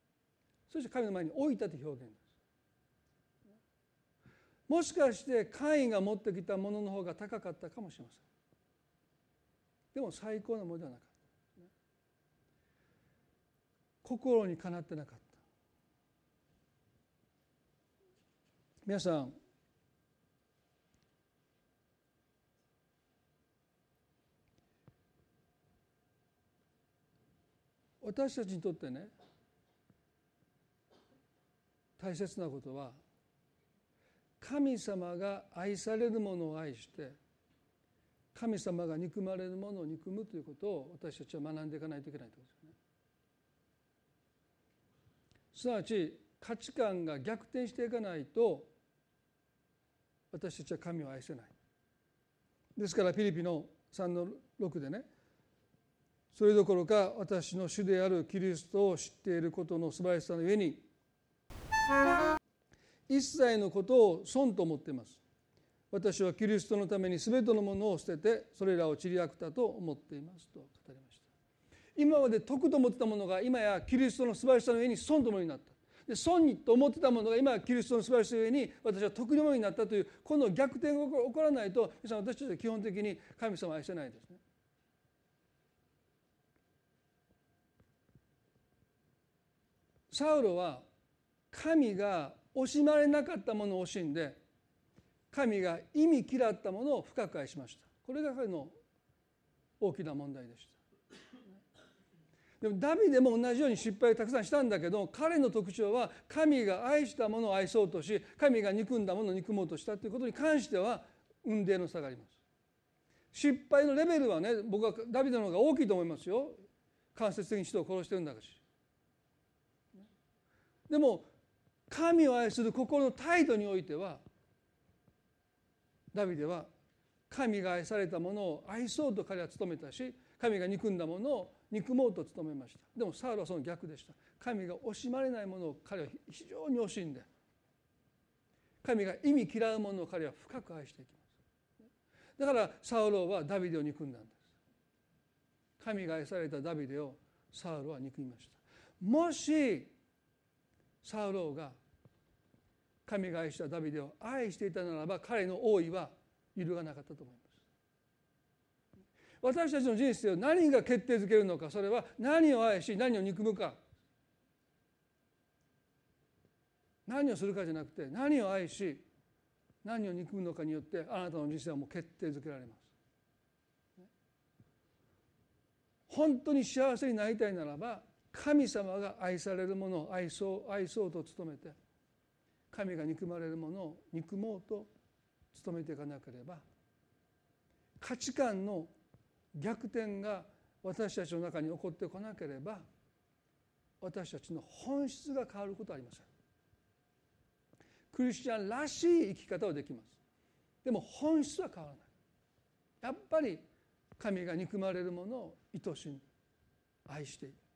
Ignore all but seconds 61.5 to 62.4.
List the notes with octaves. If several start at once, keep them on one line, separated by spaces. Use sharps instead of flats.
A5
C#4
F4
D#4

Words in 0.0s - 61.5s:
そして神の前に置いたという表現です。もしかしてカインが持ってきたものの方が高かったかもしれません。でも最高のものではなかった。心にかなってなかった。皆さん私たちにとってね大切なことは神様が愛されるものを愛して神様が憎まれるものを憎むということを私たちは学んでいかないといけないということですよね。すなわち価値観が逆転していかないと私たちは神を愛せない。ですからフィリピの3の 6でね それどころか私の主であるキリストを知っていることの素晴らしさの上に